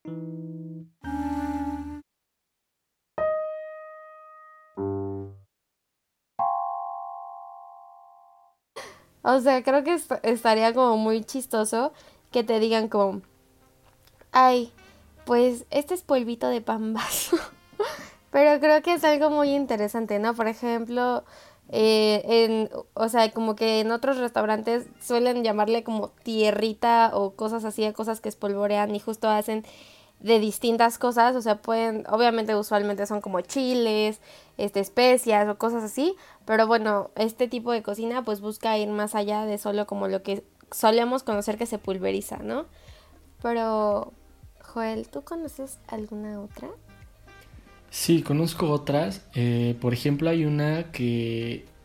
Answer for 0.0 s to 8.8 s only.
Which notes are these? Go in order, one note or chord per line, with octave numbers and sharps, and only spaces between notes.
E3 D#4
D#2 C#4 D4 A#5 G6
D#5
G2
F5 G5 G#5 A#5 C6 C#6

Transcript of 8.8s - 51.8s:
o sea, creo que estaría como muy chistoso que te digan como, ay, pues este es polvito de pambazo. Pero creo que es algo muy interesante, ¿no? Por ejemplo, eh, en, o sea, como que en otros restaurantes suelen llamarle como tierrita o cosas así, cosas que espolvorean y justo hacen de distintas cosas, o sea, pueden, obviamente usualmente son como chiles, este, especias o cosas así, pero bueno, este tipo de cocina pues busca ir más allá de solo como lo que solemos conocer que se pulveriza, ¿no? Pero, Joel, ¿tú conoces alguna otra? Sí, conozco otras, eh, por ejemplo hay una que